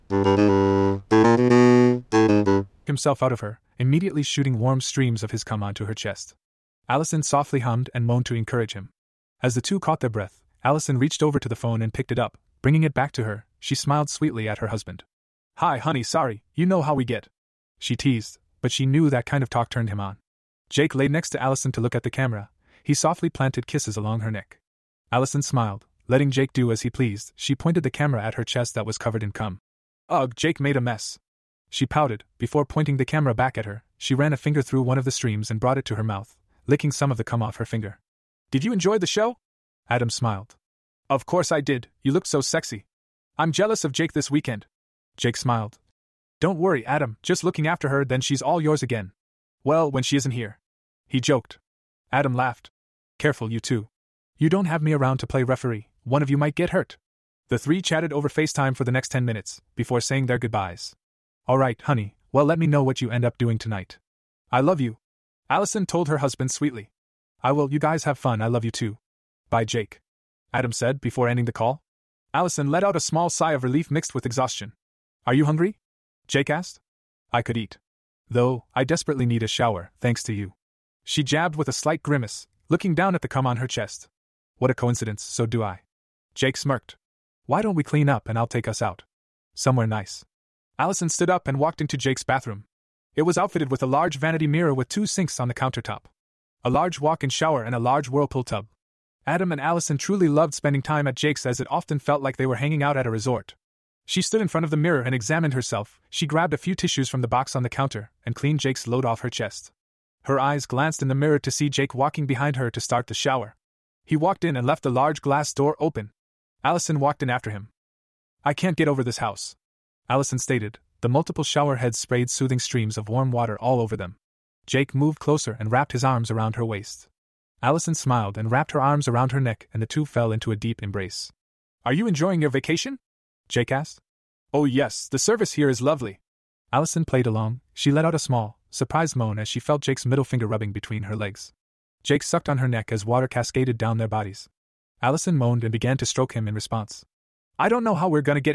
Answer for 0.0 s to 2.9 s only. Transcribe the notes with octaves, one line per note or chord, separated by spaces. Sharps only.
G2
G2
G#2
G2
A2
A#2
B2
B2
A2
G#2
G2